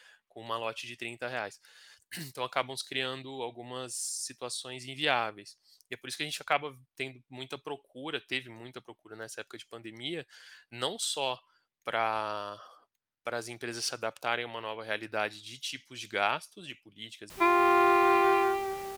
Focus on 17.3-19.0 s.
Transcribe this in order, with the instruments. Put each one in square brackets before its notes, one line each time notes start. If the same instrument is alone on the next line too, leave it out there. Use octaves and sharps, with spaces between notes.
[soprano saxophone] F4 [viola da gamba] G4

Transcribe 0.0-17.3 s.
com uma lote de 30 reais. Então acabam se criando algumas situações inviáveis. E é por isso que a gente acaba tendo muita procura, teve muita procura nessa época de pandemia, não só para para as empresas se adaptarem a uma nova realidade de tipos de gastos, de políticas